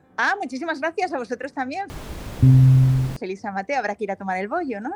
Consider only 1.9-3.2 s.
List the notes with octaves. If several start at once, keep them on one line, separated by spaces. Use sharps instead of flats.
C3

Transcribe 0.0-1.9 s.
Ah, muchísimas gracias a vosotros también.